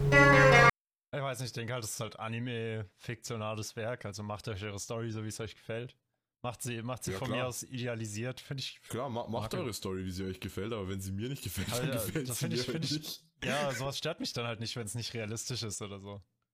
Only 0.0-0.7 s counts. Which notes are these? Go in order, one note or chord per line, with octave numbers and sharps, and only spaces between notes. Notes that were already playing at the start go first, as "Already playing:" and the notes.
Already playing: C#3
C#4
C4
A#3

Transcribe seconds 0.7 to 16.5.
Ich weiß nicht, ich denke halt, das ist halt Anime-fiktionales Werk. Also macht euch eure Story so, wie es euch gefällt. Macht sie, macht sie Ja, von klar. mir aus idealisiert, finde ich. Klar, ma macht eure Story, wie sie euch gefällt, aber wenn sie mir nicht gefällt, dann ja, gefällt sie finde mir ich- halt nicht. Ja, sowas stört mich dann halt nicht, wenn es nicht realistisch ist oder so.